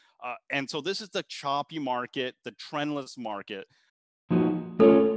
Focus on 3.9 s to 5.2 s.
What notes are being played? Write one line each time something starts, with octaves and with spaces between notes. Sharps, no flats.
F3 A#3 D#4 F#4
A3 C#4 F4 A4 A#4 C#5